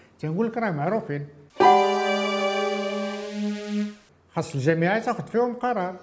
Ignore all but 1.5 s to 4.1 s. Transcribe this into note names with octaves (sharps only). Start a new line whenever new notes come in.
G#3 G4 D5 F#5 A5 B5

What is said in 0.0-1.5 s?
تنقول لك راه معروفين.